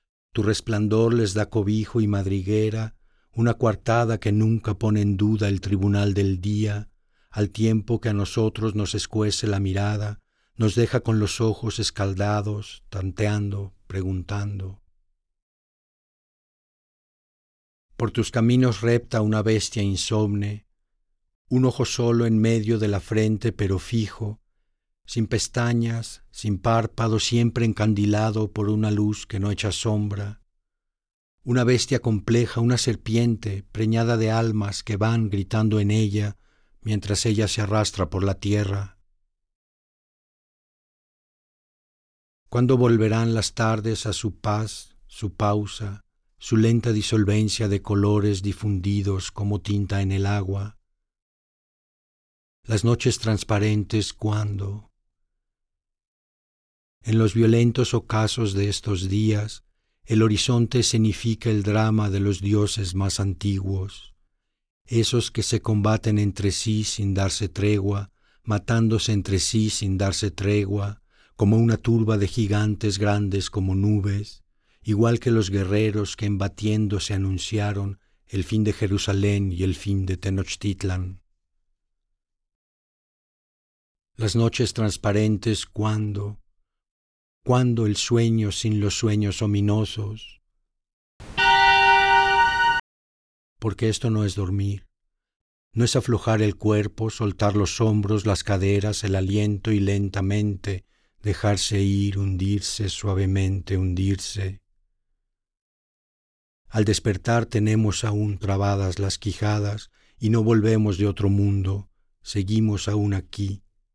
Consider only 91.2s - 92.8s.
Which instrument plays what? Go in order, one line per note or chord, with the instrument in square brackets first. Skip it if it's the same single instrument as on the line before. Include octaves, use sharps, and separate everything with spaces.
[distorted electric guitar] G4 [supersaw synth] A#5 F#6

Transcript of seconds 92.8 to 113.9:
porque esto no es dormir, no es aflojar el cuerpo, soltar los hombros, las caderas, el aliento y lentamente dejarse ir, hundirse suavemente, hundirse. Al despertar tenemos aún trabadas las quijadas y no volvemos de otro mundo, seguimos aún aquí,